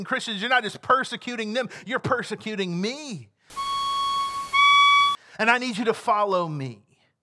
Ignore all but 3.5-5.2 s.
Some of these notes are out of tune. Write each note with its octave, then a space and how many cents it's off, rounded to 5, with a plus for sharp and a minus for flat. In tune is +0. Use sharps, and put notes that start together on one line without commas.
C#6 +0
C#6 +45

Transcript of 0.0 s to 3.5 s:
Christians, you're not just persecuting them, you're persecuting me.